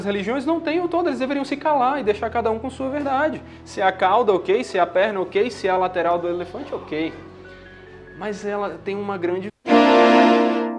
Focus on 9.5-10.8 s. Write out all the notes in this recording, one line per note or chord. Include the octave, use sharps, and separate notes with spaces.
A#3 C4 D4 E4 F4 A#4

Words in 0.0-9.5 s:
religiões não têm o todo, eles deveriam se calar e deixar cada um com sua verdade. Se é a cauda, ok, se é a perna, ok, se é a lateral do elefante, ok. Mas ela tem uma grande